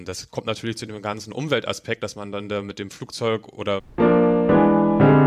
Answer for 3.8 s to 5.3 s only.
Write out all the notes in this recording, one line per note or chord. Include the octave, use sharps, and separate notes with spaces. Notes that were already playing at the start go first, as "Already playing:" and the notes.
F3 A#3 D4
E3 G#3 B3 D4
D3 G3 C4 D#4 G#4